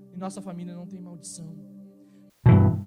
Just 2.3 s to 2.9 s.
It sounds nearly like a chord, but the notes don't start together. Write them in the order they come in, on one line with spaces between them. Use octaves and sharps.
B2 E3 G2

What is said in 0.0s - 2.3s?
e nossa família não tem maldição